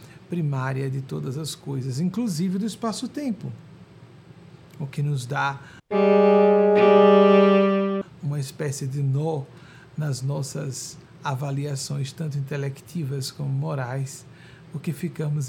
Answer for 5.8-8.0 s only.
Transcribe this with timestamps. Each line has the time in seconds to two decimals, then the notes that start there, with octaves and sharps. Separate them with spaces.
5.91 G3 G#3
6.75 G3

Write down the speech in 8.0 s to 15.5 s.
uma espécie de nó nas nossas avaliações, tanto intelectivas como morais, porque ficamos